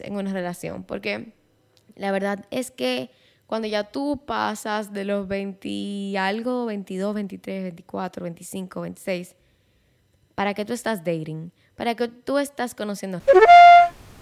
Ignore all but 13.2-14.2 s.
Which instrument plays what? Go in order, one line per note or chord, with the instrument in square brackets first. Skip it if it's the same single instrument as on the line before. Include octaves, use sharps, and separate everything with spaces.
[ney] C#5
F#4
A4
F5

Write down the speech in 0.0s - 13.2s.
en una relación, porque la verdad es que cuando ya tú pasas de los 20 algo, 22, 23, 24, 25, 26, ¿para qué tú estás dating? ¿Para qué tú estás conociendo